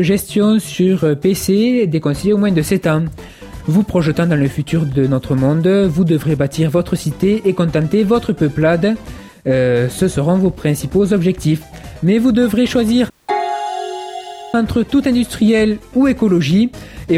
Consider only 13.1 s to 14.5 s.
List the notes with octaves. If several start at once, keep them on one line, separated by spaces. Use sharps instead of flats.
F#4 G#4 F5 F#5 G#5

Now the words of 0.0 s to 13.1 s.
gestion sur PC déconseillé au moins de 7 ans. Vous projetant dans le futur de notre monde, vous devrez bâtir votre cité et contenter votre peuplade. Euh, ce seront vos principaux objectifs. Mais vous devrez choisir